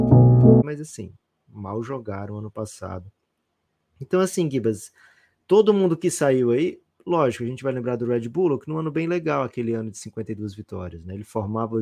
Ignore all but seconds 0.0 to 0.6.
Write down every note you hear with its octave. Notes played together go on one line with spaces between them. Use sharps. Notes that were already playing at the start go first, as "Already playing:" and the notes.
Already playing: B1 B2 A3
B1
B2 A3